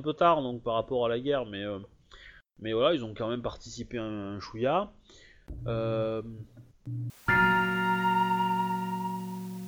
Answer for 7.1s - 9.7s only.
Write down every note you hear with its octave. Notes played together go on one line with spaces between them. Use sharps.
A#2 F#3 A#5 F6 A6 C7